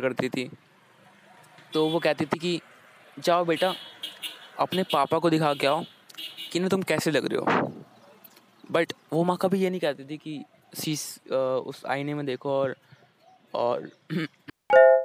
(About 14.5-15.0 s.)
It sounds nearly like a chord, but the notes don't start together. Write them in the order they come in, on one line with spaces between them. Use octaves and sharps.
G#5 C5 E5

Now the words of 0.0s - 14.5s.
करती थी तो वो कहती थी कि, जाओ बेटा, अपने पापा को दिखा के आओ कि ना तुम कैसे लग रहे हो? बट वो माँ कभी ये नहीं कहती थी कि शीश उस आईने में देखो और और